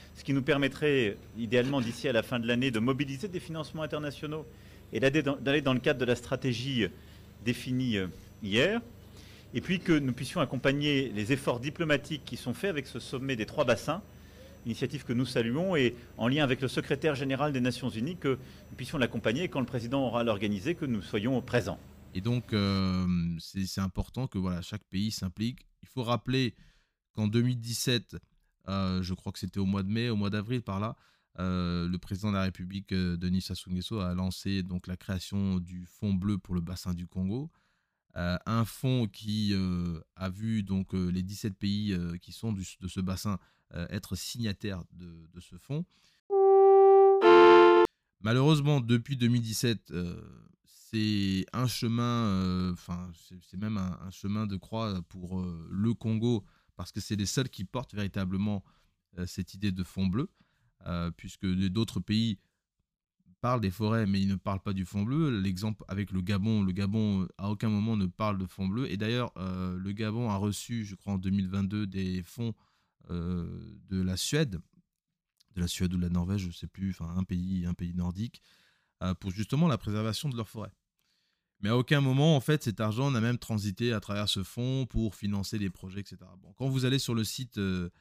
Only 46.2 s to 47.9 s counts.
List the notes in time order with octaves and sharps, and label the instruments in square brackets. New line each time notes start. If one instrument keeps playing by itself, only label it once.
[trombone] G4
[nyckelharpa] F4 A4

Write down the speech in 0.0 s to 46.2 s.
ce qui nous permettrait idéalement d'ici à la fin de l'année de mobiliser des financements internationaux et d'aller dans le cadre de la stratégie définie euh, hier, et puis que nous puissions accompagner les efforts diplomatiques qui sont faits avec ce sommet des trois bassins, initiative que nous saluons, et en lien avec le secrétaire général des Nations Unies, que nous puissions l'accompagner quand le président aura l'organisé, que nous soyons présents. Et donc, euh, c'est important que voilà, chaque pays s'implique il faut rappeler qu'en 2017, euh, je crois que c'était au mois de mai, au mois d'avril par là, euh, le président de la République, Denis Sassou Nguesso, a lancé donc la création du Fonds bleu pour le bassin du Congo. Un fonds qui a vu donc les 17 pays qui sont de ce bassin être signataires de, ce fonds.